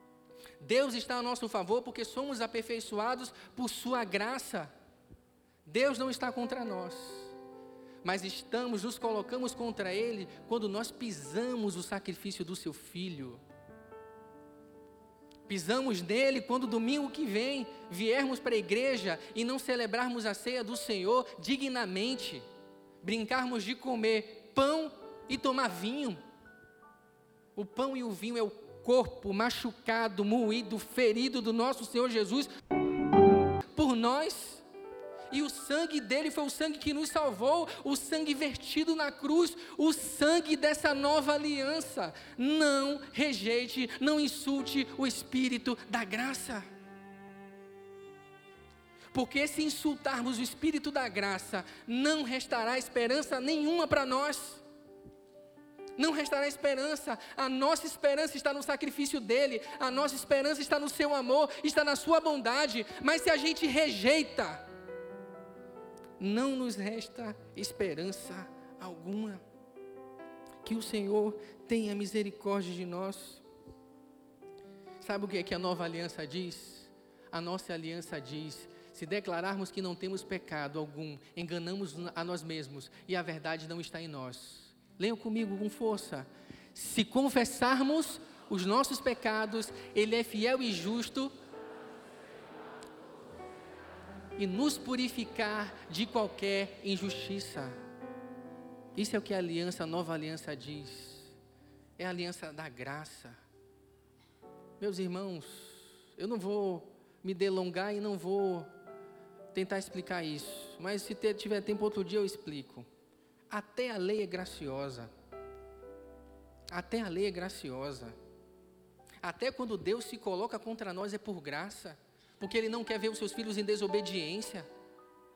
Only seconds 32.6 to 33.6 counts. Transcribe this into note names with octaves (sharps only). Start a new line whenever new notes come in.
D3 F#4 F#5
D3
D3
F#2 G4 G5
F#2
D3